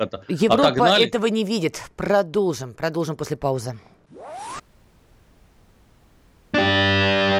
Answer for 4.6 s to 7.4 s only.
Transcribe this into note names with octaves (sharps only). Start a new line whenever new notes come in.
D4 G4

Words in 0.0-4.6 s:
их от... Европа отогнали. этого не видит. Продолжим, продолжим после паузы.